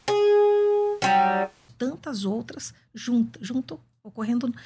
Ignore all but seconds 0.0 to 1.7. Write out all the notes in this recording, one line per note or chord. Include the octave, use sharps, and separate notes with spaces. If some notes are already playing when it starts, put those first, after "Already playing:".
G#4
F#3 G3 D#4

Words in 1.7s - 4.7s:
tantas outras junto, junto ocorrendo